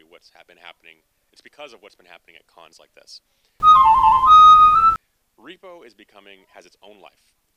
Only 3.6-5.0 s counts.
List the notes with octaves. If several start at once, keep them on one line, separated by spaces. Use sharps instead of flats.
D#6
C6
A5
C6
A5
C6
D#6
D#6
E6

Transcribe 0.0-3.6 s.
what's ha- been happening. It's because of what's been happening at cons like this.